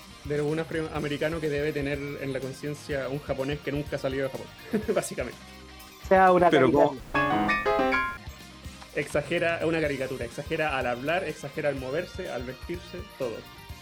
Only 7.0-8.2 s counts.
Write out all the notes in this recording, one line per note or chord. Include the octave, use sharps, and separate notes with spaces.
C#3 D4 C#6 G#6 D#7 E7
G#1 G#2 E3 F#5
D6 A6 A#6 C#7 D#7
G#4 C5 E5
C4 G4
C6 F6 G#6 C#7 D7